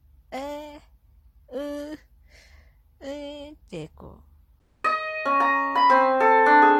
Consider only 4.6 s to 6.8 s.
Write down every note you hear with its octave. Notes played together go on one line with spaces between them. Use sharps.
D#5
C#4
A#5
B5
C4
A4
D4
G#4